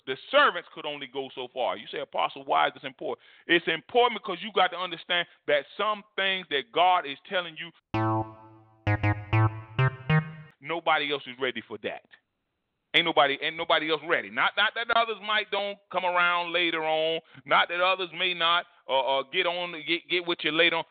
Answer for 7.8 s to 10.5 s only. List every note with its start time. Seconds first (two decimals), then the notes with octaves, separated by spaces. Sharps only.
7.94 A2
8.87 G#2
9.03 G#2
9.33 A2
9.79 C3
10.10 D#3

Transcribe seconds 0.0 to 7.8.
The servants could only go so far. You say, Apostle, why is this important? It's important because you got to understand that some things that God is telling you,